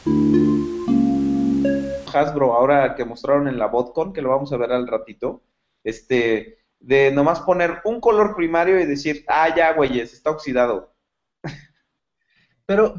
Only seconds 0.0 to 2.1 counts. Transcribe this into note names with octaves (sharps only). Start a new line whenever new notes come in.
D2 E4
F4
C#2 A#3
C#5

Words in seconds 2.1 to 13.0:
Hasbro ahora que mostraron en la BotCon, que lo vamos a ver al ratito. Este, de nomás poner un color primario y decir, ah, ya, güeyes, está oxidado. Pero